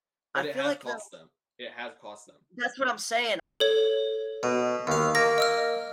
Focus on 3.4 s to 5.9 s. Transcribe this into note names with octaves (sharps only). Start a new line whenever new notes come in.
A4 C#5
B2
D#2 F5
A#3 A#6
D#5 E6 F6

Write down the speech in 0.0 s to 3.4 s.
I but it feel has like cost them. It has cost them. That's what I'm saying.